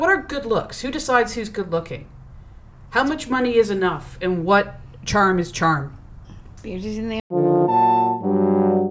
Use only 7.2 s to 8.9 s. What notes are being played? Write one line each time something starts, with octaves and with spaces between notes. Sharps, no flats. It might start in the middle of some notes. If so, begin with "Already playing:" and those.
D3 D#3 F3
A#2 F#3 A5
G2 F#3